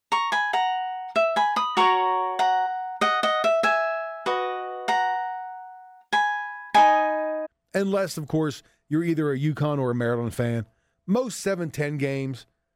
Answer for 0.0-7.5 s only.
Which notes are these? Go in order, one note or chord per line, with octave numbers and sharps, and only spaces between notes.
A#5 C#6
G#5 B5
F#5 A#5
E5
G#5 B5
B5 D#6
F#4 A#4 C#5 A#5 C#6
F#5 A#5
D#5 F#5
D#5 F#5
E5
E5 G#5
F#4 B4 D#5
F#5 A#5
G#5 B5
D#4 G#4 D#5 G#5 B5